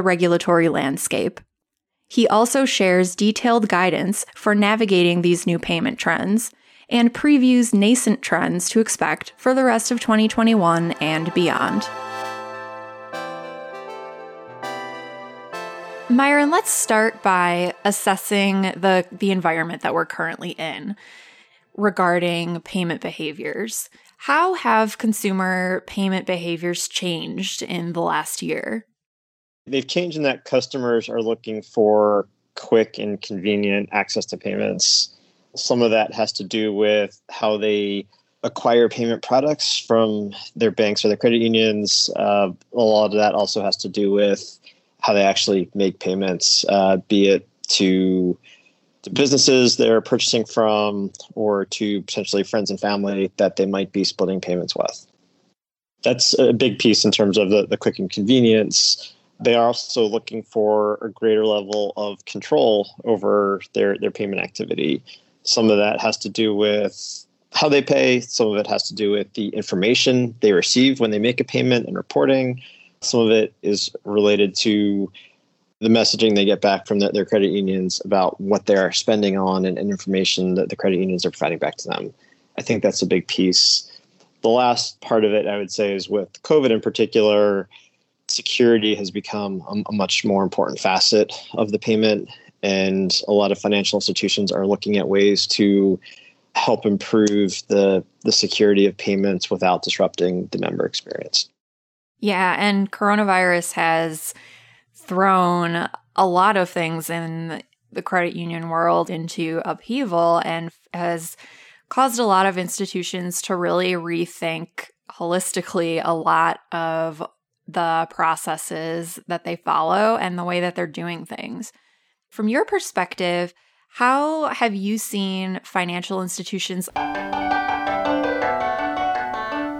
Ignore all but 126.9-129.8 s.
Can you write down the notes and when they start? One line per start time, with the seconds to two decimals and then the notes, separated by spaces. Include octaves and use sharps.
126.96 D3 G5
127.15 G3
127.33 D4 G5
127.41 F#5
127.51 G4 G5
127.68 D3 G5
127.87 G3 E5
128.05 D4 C5
128.23 G4 B4
128.42 B2 E5
128.60 A3 F#5
128.78 D4 F#5
128.96 F#4 F#5
129.15 B2
129.34 A3
129.52 D4